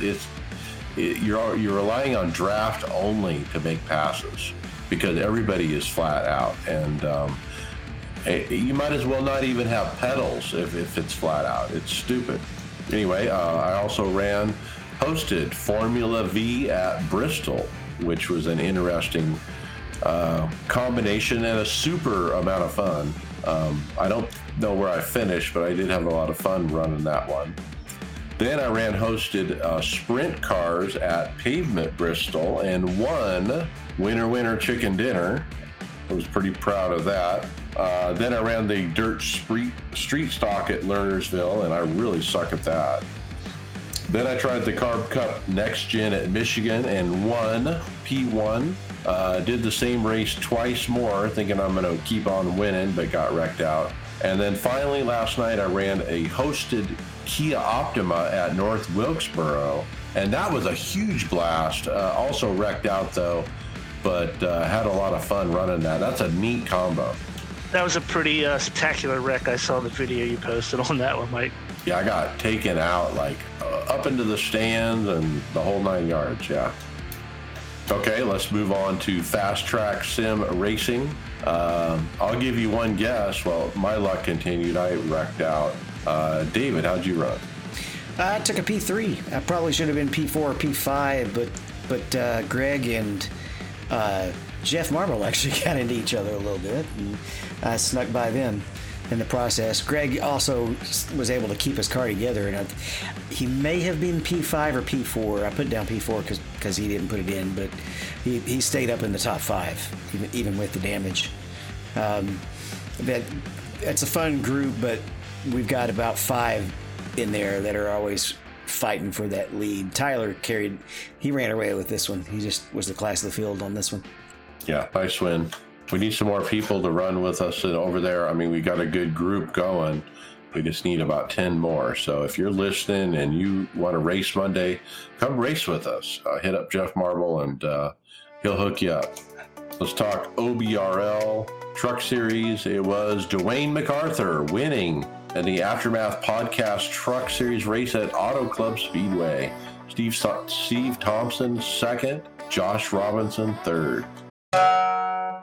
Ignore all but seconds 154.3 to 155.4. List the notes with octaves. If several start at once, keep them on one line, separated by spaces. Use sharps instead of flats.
F#3 A#4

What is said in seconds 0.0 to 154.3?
It's it, you're you're relying on draft only to make passes because everybody is flat out, and um, it, you might as well not even have pedals if, if it's flat out. It's stupid. Anyway, uh, I also ran hosted Formula V at Bristol, which was an interesting uh, combination and a super amount of fun. Um, I don't know where I finished, but I did have a lot of fun running that one. Then I ran hosted uh, sprint cars at Pavement Bristol and won Winner Winner Chicken Dinner. I was pretty proud of that. Uh, then I ran the dirt street, street stock at Lernerville, and I really suck at that. Then I tried the Carb Cup Next Gen at Michigan and won P1. Uh, did the same race twice more, thinking I'm going to keep on winning, but got wrecked out. And then finally, last night, I ran a hosted Kia Optima at North Wilkesboro, and that was a huge blast. Uh, also wrecked out though, but uh, had a lot of fun running that. That's a neat combo. That was a pretty uh, spectacular wreck. I saw the video you posted on that one, Mike. Yeah, I got taken out like uh, up into the stands and the whole nine yards. Yeah. Okay, let's move on to fast track sim racing. Um, I'll give you one guess. Well, my luck continued. I wrecked out. Uh, David, how'd you run? I took a P3. I probably should have been P4 or P5, but but uh, Greg and uh, Jeff Marble actually got into each other a little bit, and I snuck by them in the process. Greg also was able to keep his car together, and I, he may have been P5 or P4. I put down P4 because he didn't put it in, but he, he stayed up in the top five, even, even with the damage. Um, that it's a fun group, but we've got about five in there that are always fighting for that lead. Tyler carried, he ran away with this one. He just was the class of the field on this one. Yeah, nice win. We need some more people to run with us over there. I mean, we got a good group going. We just need about 10 more. So if you're listening and you want to race Monday, come race with us. Uh, hit up Jeff Marble and uh, he'll hook you up. Let's talk OBRL Truck Series. It was Dwayne MacArthur winning in the Aftermath Podcast Truck Series race at Auto Club Speedway. Steve, Steve Thompson second, Josh Robinson third.